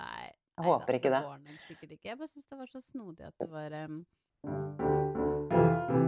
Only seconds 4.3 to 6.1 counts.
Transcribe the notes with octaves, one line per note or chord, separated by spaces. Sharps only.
G2 D3
D2 D3 G4
D2 D3
F2 C3 E3 F4
C3 E3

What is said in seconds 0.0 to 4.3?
Nei. Jeg håper ikke det. ikke. Jeg bare syns det var så snodig at det var um...